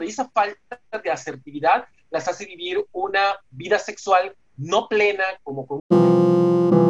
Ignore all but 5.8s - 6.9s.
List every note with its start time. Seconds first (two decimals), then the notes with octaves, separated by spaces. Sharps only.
5.91 C3 E3 F3 G3
6.71 C3 E3 F3 G3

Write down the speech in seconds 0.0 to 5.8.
Y esa falta de asertividad las hace vivir una vida sexual no plena, como con